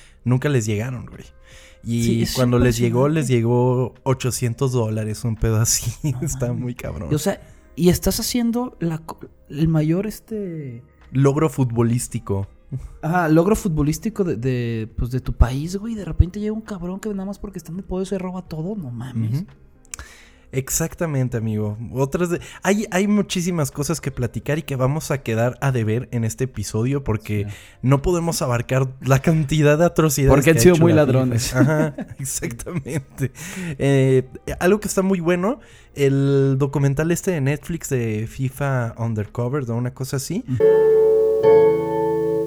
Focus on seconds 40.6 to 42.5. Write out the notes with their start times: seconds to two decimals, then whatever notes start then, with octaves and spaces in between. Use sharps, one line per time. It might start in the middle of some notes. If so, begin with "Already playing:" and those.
Already playing: D#2 D#3 F#3 A4 C#5
41.43 E2 C#3 E3 A4 C#5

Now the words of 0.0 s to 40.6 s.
nunca les llegaron, güey. Y Sí, cuando les llegó, les llegó 800 dólares, un pedo así. Está muy cabrón. Y, o sea, y estás haciendo la, co- el mayor este... Logro futbolístico. Ah, logro futbolístico de, de, pues de tu país, güey. De repente llega un cabrón que nada más porque está en el poder se roba todo. No mames. Exactamente, amigo. Otras de... hay, hay muchísimas cosas que platicar y que vamos a quedar a deber en este episodio porque Sí. no podemos abarcar la cantidad de atrocidades. Porque han que ha sido hecho muy la ladrones. Ajá, exactamente. Eh, algo que está muy bueno, el documental este de Netflix de FIFA Undercover, de una cosa así,